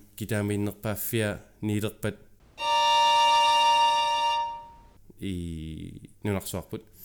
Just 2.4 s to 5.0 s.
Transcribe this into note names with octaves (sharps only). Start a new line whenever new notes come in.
D5 A#5